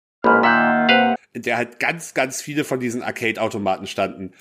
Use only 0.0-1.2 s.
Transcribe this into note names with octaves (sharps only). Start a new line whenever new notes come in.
A1 G#2 A#3 B5 F6
A#2 D#3 F4 E5 F#5 G6
C3 B4 F5 F#5